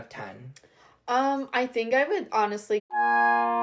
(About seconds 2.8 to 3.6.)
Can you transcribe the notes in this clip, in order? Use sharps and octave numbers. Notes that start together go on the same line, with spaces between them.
A#3 F4 G#5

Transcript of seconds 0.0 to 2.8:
of 10? Um, I think I would honestly